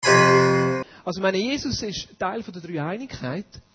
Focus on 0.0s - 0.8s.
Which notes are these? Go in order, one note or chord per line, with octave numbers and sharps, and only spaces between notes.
F2 C3 B4 G#5 B5 C6